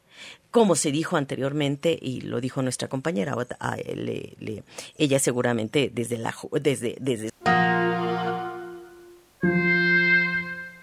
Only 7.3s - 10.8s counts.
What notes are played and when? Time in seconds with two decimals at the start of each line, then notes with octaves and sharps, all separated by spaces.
7.46 A#2 F3 A#3 F4 F#5 D#6 F#6
9.43 F3 C5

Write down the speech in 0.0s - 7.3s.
Como se dijo anteriormente, y lo dijo nuestra compañera, ella seguramente desde, la, desde, desde